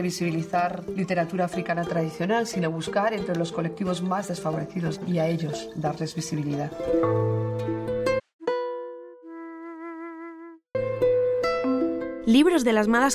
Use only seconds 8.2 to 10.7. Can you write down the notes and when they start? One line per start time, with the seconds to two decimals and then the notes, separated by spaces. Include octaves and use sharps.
8.40 E4
8.47 F4 B4
9.22 E4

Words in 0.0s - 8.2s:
visibilizar literatura africana, africana tradicional, sino buscar entre los colectivos más desfavorecidos y a ellos darles visibilidad.